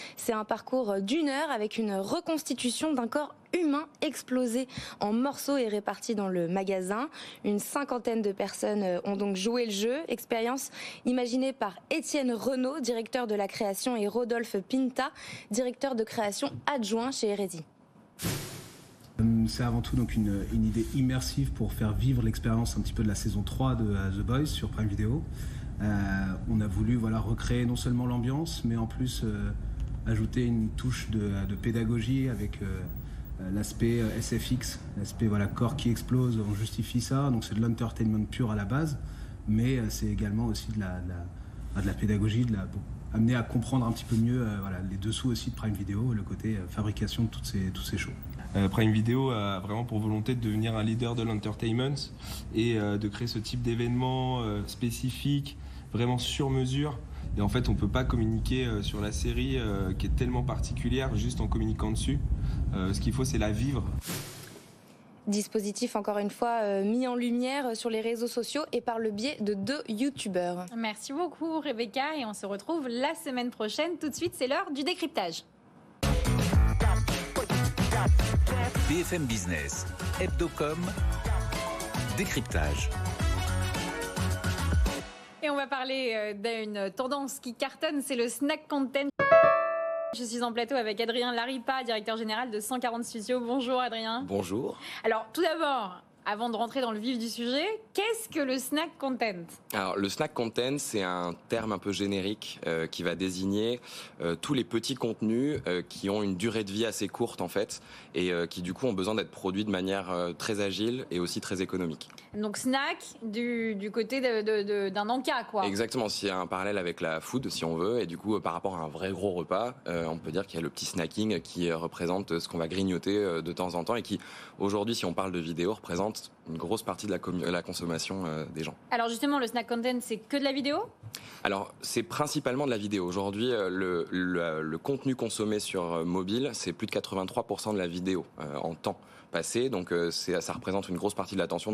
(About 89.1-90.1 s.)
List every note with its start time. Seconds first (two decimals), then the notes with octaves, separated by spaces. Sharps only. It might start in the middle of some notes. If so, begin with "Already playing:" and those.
89.19 C#5
89.31 E5
89.43 D5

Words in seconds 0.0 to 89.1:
C'est un parcours d'une heure avec une reconstitution d'un corps humain explosé en morceaux et réparti dans le magasin. Une cinquantaine de personnes euh, ont donc joué le jeu. Expérience imaginée par Étienne Renaud, directeur de la création, et Rodolphe Pinta, directeur de création adjoint chez Hérésie. Euh, c'est avant tout donc une, idée immersive pour faire vivre l'expérience un petit peu de la saison 3 de euh, The Boys sur Prime Video. on a voulu voilà, recréer non seulement l'ambiance, mais en plus ajouter une touche de, pédagogie avec l'aspect euh, SFX, l'aspect voilà, corps qui explose, on justifie ça, donc c'est de l'entertainment pur à la base, mais c'est également aussi de la, de la, pédagogie, de la, amener à comprendre un petit peu mieux voilà, les dessous aussi de Prime Video, le côté fabrication de toutes ces, tous ces shows. Prime Video a vraiment pour volonté de devenir un leader de l'entertainment et de créer ce type d'événements spécifiques, vraiment sur mesure, et en fait, on ne peut pas communiquer euh, sur la série euh, qui est tellement particulière juste en communiquant dessus. Euh, ce qu'il faut, c'est la vivre dispositif encore une fois mis en lumière sur les réseaux sociaux et par le biais de deux youtubeurs. Merci beaucoup Rebecca et on se retrouve la semaine prochaine. Tout de suite c'est l'heure du décryptage. BFM Business, Hebdocom, décryptage. Et on va parler euh, d'une tendance qui cartonne, c'est le snack content.